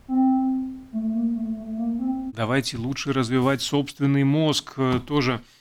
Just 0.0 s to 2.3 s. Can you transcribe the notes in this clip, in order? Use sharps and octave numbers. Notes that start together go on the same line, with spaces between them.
C4
A3
A#3
A3
A3
A#3
C4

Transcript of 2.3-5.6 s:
Давайте лучше развивать собственный мозг. Тоже